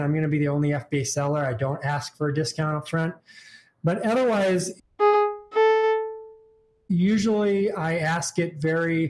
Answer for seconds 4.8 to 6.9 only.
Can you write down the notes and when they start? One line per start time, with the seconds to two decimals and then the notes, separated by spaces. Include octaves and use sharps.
5.00 G#4
5.54 A4